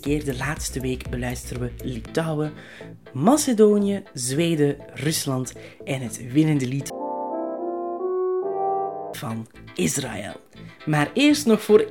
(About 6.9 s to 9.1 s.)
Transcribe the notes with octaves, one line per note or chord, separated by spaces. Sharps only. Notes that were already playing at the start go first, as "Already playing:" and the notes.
Already playing: A#2 G3 C4
D4
E4
F4
F#4
G2 D#3 G#3 G4